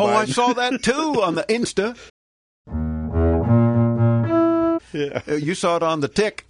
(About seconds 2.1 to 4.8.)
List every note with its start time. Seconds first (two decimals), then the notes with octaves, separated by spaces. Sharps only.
2.68 D#2
3.12 E2
3.44 A#2
3.96 A#2
4.26 E4